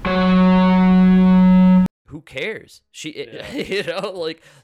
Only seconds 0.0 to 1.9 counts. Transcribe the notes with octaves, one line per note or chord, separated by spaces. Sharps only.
F#3 C#5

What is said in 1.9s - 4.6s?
Who cares? She, Yeah. you know, like